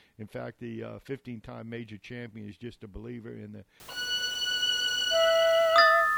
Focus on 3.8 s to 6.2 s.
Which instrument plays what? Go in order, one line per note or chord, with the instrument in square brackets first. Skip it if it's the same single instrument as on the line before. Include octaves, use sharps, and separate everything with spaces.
[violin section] F#6
[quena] E5
[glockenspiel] D#6 E6 A6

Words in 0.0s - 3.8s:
In fact, the 15 uh, time major champion is just a believer in the